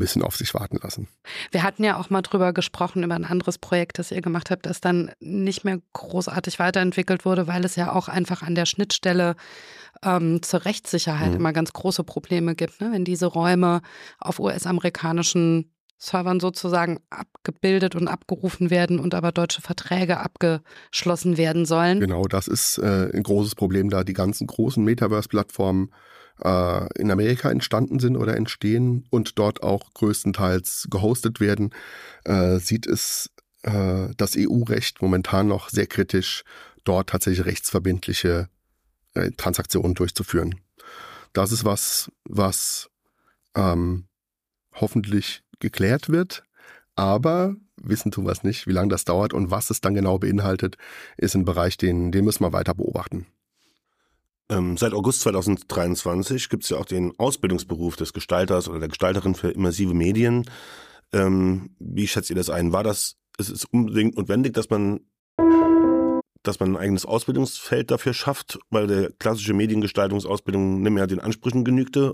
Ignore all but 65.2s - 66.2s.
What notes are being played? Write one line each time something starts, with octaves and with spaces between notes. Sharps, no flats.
E4
E4
C4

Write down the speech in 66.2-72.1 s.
dass man ein eigenes Ausbildungsfeld dafür schafft, weil der klassische Mediengestaltungsausbildung nicht mehr den Ansprüchen genügte.